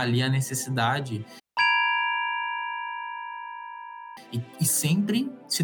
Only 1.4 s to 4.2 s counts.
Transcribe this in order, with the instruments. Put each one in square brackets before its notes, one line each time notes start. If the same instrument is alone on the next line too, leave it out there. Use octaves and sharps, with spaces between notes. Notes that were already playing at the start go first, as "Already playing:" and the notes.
[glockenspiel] A#5 B5 G#6 D7 F7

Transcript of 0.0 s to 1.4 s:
ali a necessidade